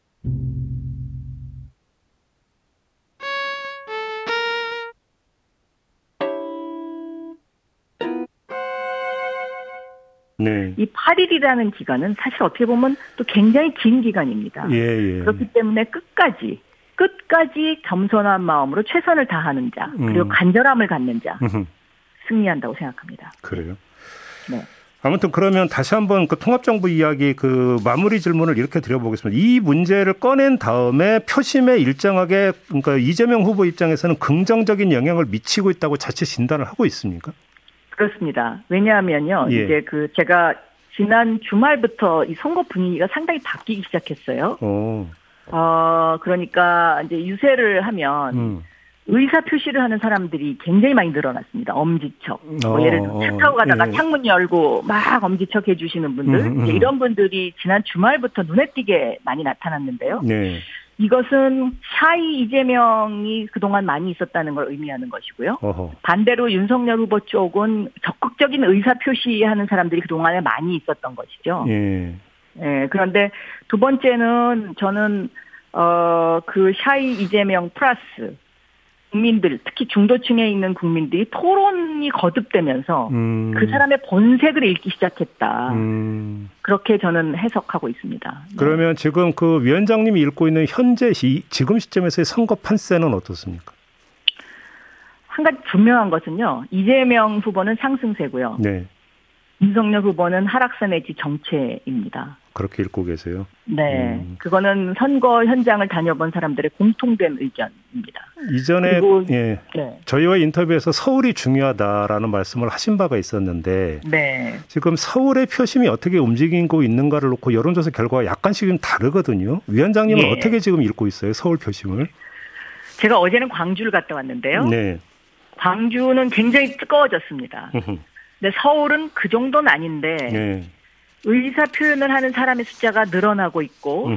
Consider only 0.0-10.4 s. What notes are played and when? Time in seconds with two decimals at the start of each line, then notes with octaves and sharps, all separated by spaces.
0.24 F1 B1 A2 C3
3.22 C#5
3.89 A4
4.27 A#4
6.21 D4 E4 G4 C5 C#5 E5
8.01 B3 E4 F4 A#4
8.50 C5 F#5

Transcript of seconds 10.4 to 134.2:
네. 이 8일이라는 기간은 사실 어떻게 보면 또 굉장히 긴 기간입니다. 예, 예. 그렇기 때문에 끝까지 끝까지 겸손한 마음으로 최선을 다하는 자 그리고 음. 간절함을 갖는 자 승리한다고 생각합니다. 그래요. 네. 아무튼 그러면 다시 한번 그 통합정부 이야기 그 마무리 질문을 이렇게 드려보겠습니다. 이 문제를 꺼낸 다음에 표심에 일정하게 그러니까 이재명 후보 입장에서는 긍정적인 영향을 미치고 있다고 자체 진단을 하고 있습니까? 그렇습니다. 왜냐하면요, 예. 이제 그 제가 지난 주말부터 이 선거 분위기가 상당히 바뀌기 시작했어요. 오. 어, 그러니까 이제 유세를 하면 음. 의사 표시를 하는 사람들이 굉장히 많이 늘어났습니다. 엄지척. 뭐 어, 예를 들어 차 타고 가다가 예. 창문 열고 막 엄지척 해주시는 분들. 음, 음. 이런 분들이 지난 주말부터 눈에 띄게 많이 나타났는데요. 네. 이것은 샤이 이재명이 그동안 많이 있었다는 걸 의미하는 것이고요. 어허. 반대로 윤석열 후보 쪽은 적극적인 의사 표시하는 사람들이 그동안에 많이 있었던 것이죠. 예. 예, 그런데 두 번째는 저는 어 그 샤이 이재명 플러스 국민들 특히 중도층에 있는 국민들이 토론이 거듭되면서 음. 그 사람의 본색을 읽기 시작했다. 음. 그렇게 저는 해석하고 있습니다. 네. 그러면 지금 그 위원장님이 읽고 있는 현재 시, 지금 시점에서의 선거 판세는 어떻습니까? 한 가지 분명한 것은요. 이재명 후보는 상승세고요. 네. 윤석열 후보는 하락세 내지 정체입니다. 그렇게 읽고 계세요? 네. 음. 그거는 선거 현장을 다녀본 사람들의 공통된 의견입니다. 이전에 예, 네. 저희와 인터뷰에서 서울이 중요하다라는 말씀을 하신 바가 있었는데 네. 지금 서울의 표심이 어떻게 움직이고 있는가를 놓고 여론조사 결과가 약간씩 좀 다르거든요. 위원장님은 네. 어떻게 지금 읽고 있어요? 서울 표심을? 제가 어제는 광주를 갔다 왔는데요. 네. 광주는 굉장히 뜨거워졌습니다. 근데 서울은 그 정도는 아닌데 네. 의사 표현을 하는 사람의 숫자가 늘어나고 있고 으흠.